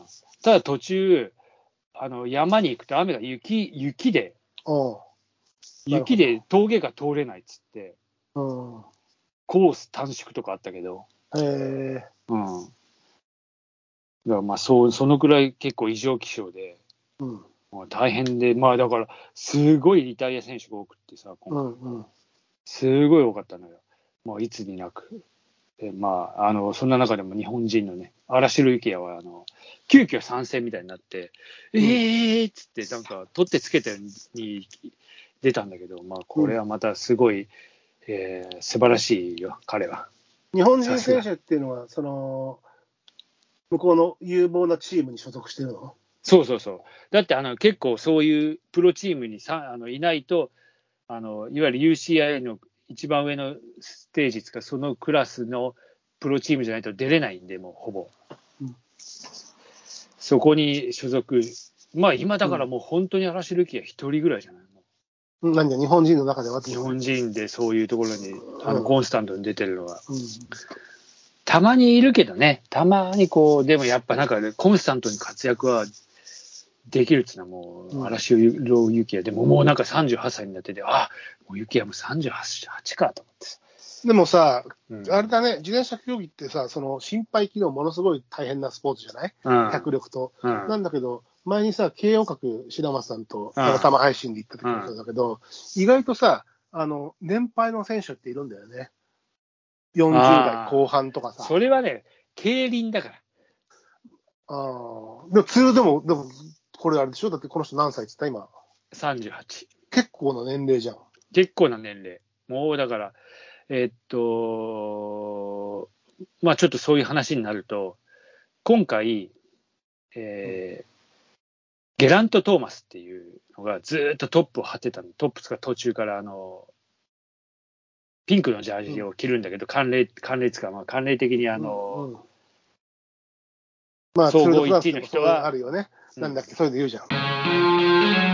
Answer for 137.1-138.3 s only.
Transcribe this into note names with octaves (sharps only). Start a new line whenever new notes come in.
C#3
F3
F3
G#3
F#3